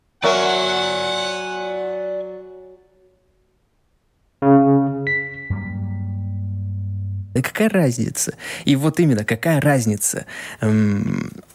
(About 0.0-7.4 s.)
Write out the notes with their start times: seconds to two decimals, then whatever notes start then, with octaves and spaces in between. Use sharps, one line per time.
0.24 F#3 F#4 A#4 D5 E5 F#5 G#5
4.42 C#3
5.07 B6
5.50 G2 F#3 G3 A#3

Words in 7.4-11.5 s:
И какая разница? И вот именно, какая разница, эм,